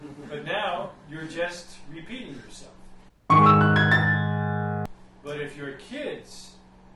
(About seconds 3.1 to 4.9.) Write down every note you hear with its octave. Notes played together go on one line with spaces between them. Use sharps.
G#2 D#3 G#3 C#6
E6
F#6
G#6
A6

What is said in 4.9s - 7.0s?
But if your kids